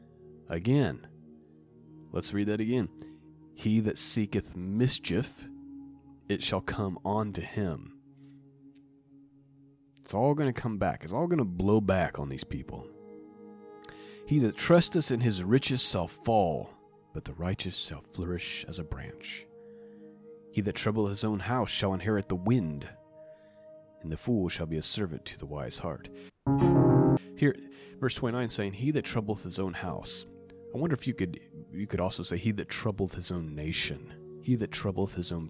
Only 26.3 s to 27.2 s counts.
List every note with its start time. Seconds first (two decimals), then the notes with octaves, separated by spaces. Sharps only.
26.47 C#3
26.61 C#3 F3
26.75 C3 D#3
26.90 C3